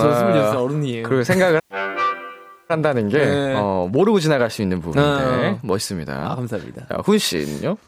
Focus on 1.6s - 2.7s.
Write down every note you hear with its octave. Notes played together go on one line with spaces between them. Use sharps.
G2
F3 C4 G4 B4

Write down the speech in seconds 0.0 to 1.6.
저 네. 26살 어른이에요. 그 생각을